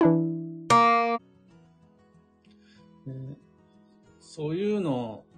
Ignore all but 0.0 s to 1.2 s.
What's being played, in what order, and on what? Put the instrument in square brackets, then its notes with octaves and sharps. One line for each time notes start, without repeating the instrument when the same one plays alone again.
[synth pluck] E3 D4 E4
[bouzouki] A#3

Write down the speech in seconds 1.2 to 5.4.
ね、そういうの